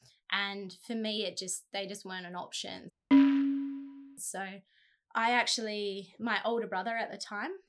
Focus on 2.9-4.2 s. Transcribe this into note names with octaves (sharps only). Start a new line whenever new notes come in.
C#4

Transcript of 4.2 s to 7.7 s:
So I actually, my older brother at the time